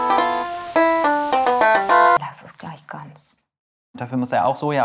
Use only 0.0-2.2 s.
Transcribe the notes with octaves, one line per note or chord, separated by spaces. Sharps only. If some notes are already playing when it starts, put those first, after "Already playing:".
Already playing: B3 E4 A4
G4
F4
E4
D4
C4
B3
A3
G3
A3 F4 B4 F5